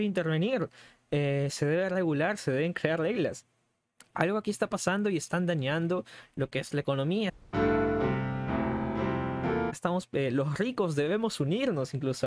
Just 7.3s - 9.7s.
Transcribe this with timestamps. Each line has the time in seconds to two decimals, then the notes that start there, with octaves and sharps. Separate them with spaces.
7.53 A1 G2 D3 A3 E4
8.00 C3 G3 C4
8.48 E1 D2 C3 E3
8.95 F2 C3 G3 C4 E4
9.43 E2 E3 A#3 F4 A4